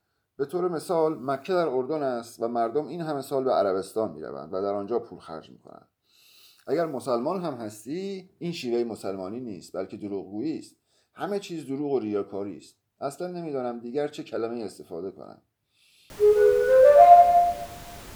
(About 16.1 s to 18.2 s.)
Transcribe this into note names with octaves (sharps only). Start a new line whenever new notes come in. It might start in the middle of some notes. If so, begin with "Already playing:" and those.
G#4
B4
C5
D5
F5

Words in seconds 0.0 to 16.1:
به طور مثال مکه در اردن است و مردم این همه سال به عربستان می روند و در آنجا پول خرج می کنند اگر مسلمان هم هستی این شیوه مسلمانی نیست بلکه دروغگویی است. همه چیز دروغ و ریاکاری است. اصلا نمی‌دانم دیگر چه کلمه استفاده کنم.